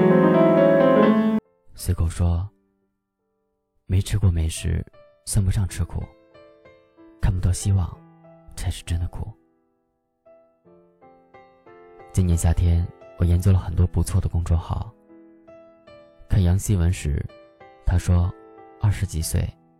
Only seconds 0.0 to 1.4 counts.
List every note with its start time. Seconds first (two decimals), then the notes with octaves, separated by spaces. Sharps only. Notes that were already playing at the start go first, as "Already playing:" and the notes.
Already playing: E3 F#3 G#3 A3
0.11 C4
0.23 D#4
0.34 E4
0.57 C#4
0.80 C4
0.96 G#3
1.02 A3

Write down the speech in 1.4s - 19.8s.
随口说：“没吃过美食，算不上吃苦；看不到希望，才是真的苦。”今年夏天，我研究了很多不错的公众号。看杨希文时，他说：“二十几岁，